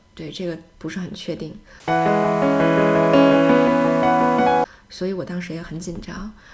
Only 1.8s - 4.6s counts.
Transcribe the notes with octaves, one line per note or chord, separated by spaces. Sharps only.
E3 F#5
G#3
E3
C#4
E3
G#3
E3
C#4
E3
B3
B3
E3
E3 F#5
B3
B3 F#5
G#5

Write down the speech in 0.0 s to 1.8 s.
对这个不是很确定，